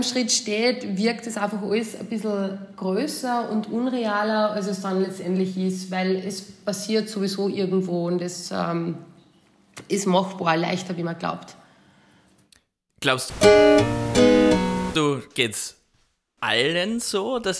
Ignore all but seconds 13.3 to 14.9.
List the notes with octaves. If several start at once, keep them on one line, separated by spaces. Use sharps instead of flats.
D4 G#4 D#5
A#2
G#3 B3 D#4
F#3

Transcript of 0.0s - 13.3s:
Schritt steht, wirkt es einfach alles ein bisschen größer und unrealer, als es dann letztendlich ist, weil es passiert sowieso irgendwo und es ähm, ist machbar, leichter, wie man glaubt. Glaubst